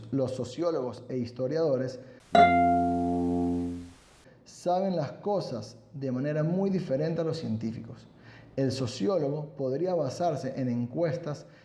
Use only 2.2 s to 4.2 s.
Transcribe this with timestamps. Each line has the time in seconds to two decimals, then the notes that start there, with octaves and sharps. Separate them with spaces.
2.35 F2 F5